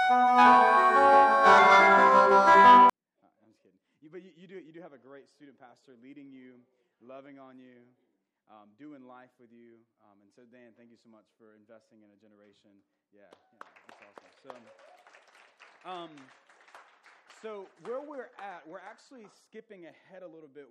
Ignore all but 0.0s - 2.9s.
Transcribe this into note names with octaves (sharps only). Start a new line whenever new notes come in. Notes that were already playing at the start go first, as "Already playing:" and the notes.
Already playing: F#5
B3
B3
G#5
A3 G5
A3
F#4
C#4
A3
A3
G3 F#5
F5
G3
F5
E4
C4
G3
G3
E4
B3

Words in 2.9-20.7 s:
uh, I'm just kidding. You, but you, you, do, you do have a great student pastor leading you, loving on you, um, doing life with you. Um, and so, Dan, thank you so much for investing in a generation. Yeah, yeah that's awesome. So, um, so where we're at, we're actually skipping ahead a little bit.